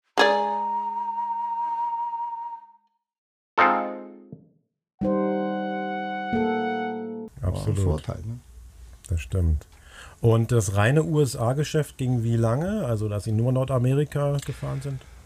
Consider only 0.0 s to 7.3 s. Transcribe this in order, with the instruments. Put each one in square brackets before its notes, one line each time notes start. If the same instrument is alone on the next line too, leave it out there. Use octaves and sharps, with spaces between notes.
[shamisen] G#3 G#4 D5 [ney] A#5
[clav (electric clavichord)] G#3 C4 D#4 F4 A4
[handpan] G3 D#4 C5 [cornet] F#5
[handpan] A#3 A4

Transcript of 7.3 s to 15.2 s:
Ja, absolut. War ein Vorteil. Ne? Das stimmt. Und das reine USA-Geschäft ging wie lange? Also, dass Sie nur Nordamerika gefahren sind?